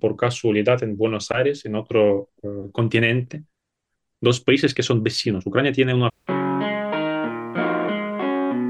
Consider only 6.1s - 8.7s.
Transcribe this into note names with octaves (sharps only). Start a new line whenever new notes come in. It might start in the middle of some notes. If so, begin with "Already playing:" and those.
C#3 F#3 C#4
G#3
D#4 A#4
A#2
F3 A#3 D#4 F#4
G#3
C#4 F#4
B2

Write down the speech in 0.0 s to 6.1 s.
por casualidad en Buenos Aires, en otro uh, continente. Dos países que son vecinos. Ucrania tiene una